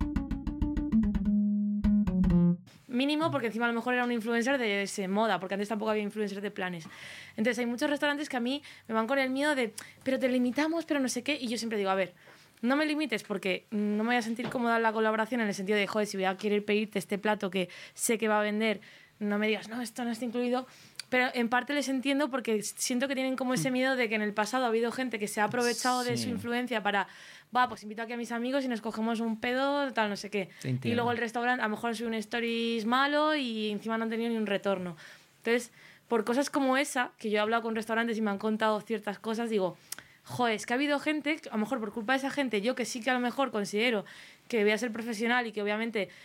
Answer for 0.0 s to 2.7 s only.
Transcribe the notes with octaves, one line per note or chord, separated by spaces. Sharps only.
D4
C#4
C#4
D4
D4
D4
A3
G#3
G3
G#3
G#3
F#3
F#3
F3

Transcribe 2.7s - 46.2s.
mínimo porque encima a lo mejor era un influencer de ese moda, porque antes tampoco había influencers de planes. Entonces hay muchos restaurantes que a mí me van con el miedo de, pero te limitamos, pero no sé qué, y yo siempre digo, a ver, no me limites porque no me voy a sentir cómoda en la colaboración en el sentido de, joder, si voy a querer pedirte este plato que sé que va a vender, no me digas, no, esto no está incluido. Pero en parte les entiendo porque siento que tienen como ese miedo de que en el pasado ha habido gente que se ha aprovechado de su influencia para, va, pues invito aquí a mis amigos y nos cogemos un pedo, tal, no sé qué. Y luego el restaurante a lo mejor sube un stories malo y encima no han tenido ni un retorno. Entonces, por cosas como esa, que yo he hablado con restaurantes y me han contado ciertas cosas, digo, joder, es que ha habido gente, a lo mejor por culpa de esa gente, yo que sí que a lo mejor considero que voy a ser profesional y que obviamente